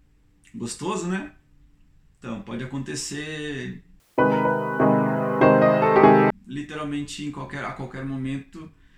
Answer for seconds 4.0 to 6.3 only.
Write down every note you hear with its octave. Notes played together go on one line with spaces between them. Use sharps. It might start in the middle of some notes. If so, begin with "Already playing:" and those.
C3 D#3 G#3 B4
A#4
B4
C3 D#3 G#3
C3 D#3 G#3 C5
D#5
A4
G4
C3 D#3 G#3 G#4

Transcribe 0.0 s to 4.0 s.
Gostoso, né? Então, pode acontecer